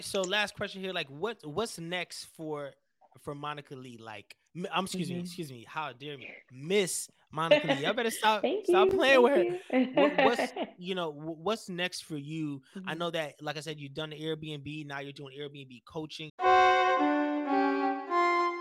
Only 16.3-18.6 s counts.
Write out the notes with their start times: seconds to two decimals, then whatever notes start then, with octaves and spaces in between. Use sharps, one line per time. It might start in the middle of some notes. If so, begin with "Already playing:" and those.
16.41 F#4 C5
16.99 D4
17.46 C#4 G4
18.09 F4 C6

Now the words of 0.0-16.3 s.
So last question here. Like what what's next for for Monica Lee? Like I'm excuse mm-hmm. me, excuse me. How dare me, Miss Monica Lee? I better stop stop you, playing with her. What, what's you know what's next for you? Mm-hmm. I know that, like I said, you've done the Airbnb. Now you're doing Airbnb coaching.